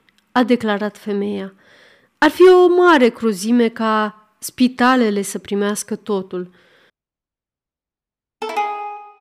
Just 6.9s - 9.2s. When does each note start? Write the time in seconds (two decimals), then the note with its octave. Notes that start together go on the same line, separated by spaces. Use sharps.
8.42 A4
8.49 E4
8.56 G#4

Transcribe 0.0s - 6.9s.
a declarat femeia. Ar fi o mare cruzime ca spitalele să primească totul.